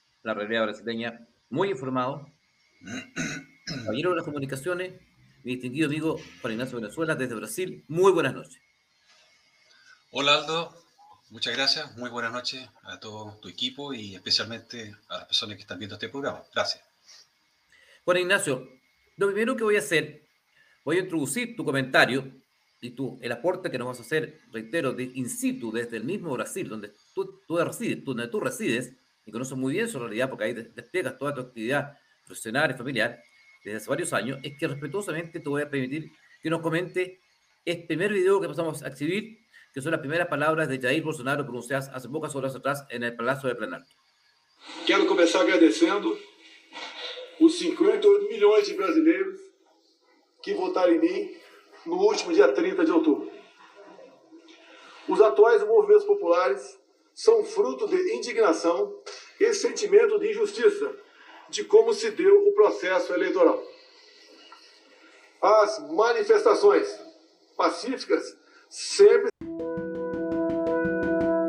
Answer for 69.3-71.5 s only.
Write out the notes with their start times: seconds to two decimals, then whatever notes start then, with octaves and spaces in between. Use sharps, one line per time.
69.41 E4
69.60 B4
69.77 F#3
69.95 B4
70.14 E4
70.32 E4
70.50 E4
70.67 B4
70.85 F#3
71.03 E4
71.21 E4